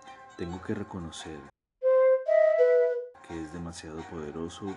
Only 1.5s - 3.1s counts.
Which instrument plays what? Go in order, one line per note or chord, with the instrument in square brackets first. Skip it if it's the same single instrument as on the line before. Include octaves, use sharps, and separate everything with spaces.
[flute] C5
[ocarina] D#5 [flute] E5
[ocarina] B4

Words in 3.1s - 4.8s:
que es demasiado poderoso